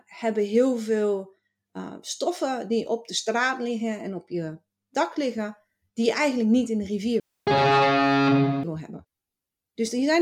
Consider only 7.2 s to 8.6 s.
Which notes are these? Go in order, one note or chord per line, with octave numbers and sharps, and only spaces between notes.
C#3 G#4